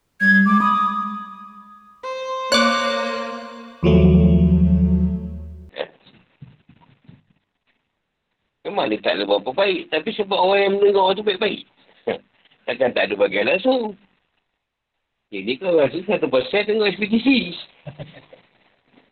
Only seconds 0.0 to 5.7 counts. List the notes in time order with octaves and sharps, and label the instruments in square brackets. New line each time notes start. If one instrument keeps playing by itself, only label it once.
[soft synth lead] G3 [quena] G#6
[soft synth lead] G#3 [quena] D6
[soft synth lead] B5 [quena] D#6
[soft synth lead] D6
[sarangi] C5
[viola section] A#3 [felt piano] C#5 [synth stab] D6 F#6
[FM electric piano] D#2 F3 F#3 A3